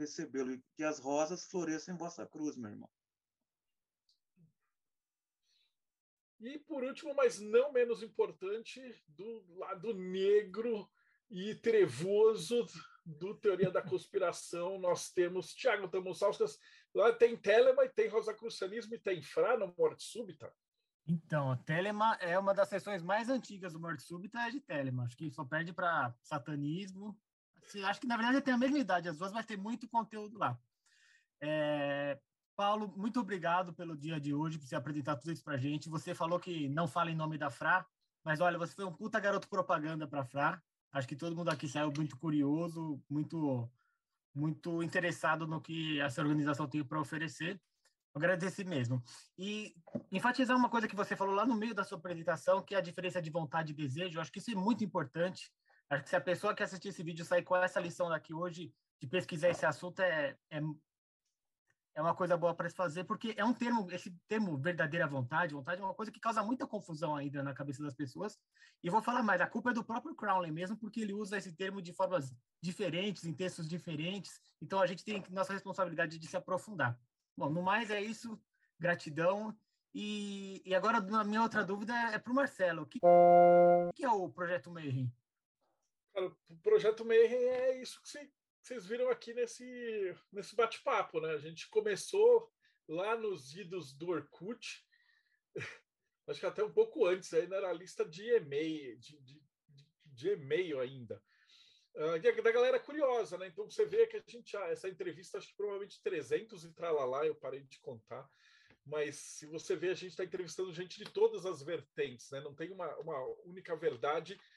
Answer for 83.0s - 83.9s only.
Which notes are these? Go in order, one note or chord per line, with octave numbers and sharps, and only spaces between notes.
F3 F5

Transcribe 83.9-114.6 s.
que é o Projeto Mayhem? Cara, o Projeto Mayhem é isso que vocês viram aqui nesse, nesse bate-papo, né? A gente começou lá nos idos do Orkut, acho que até um pouco antes, ainda era a lista de e-mail, de, de, de e-mail ainda. Uh, da galera curiosa, né? Então você vê que a gente, essa entrevista, acho que provavelmente 300 e tralalá, eu parei de contar, mas se você vê, a gente está entrevistando gente de todas as vertentes, né? Não tem uma, uma única verdade.